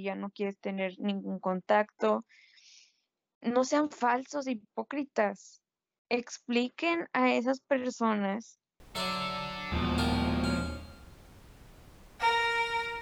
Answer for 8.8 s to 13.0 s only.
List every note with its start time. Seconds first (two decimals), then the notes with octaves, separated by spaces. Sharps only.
8.95 F#3 A4 D5 E5 C6
9.72 D#1 G#2 B2 F3
9.98 F4 G4 A#4
10.44 C#4
12.19 A#4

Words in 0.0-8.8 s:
ya no quieres tener ningún contacto. No sean falsos, hipócritas. Expliquen a esas personas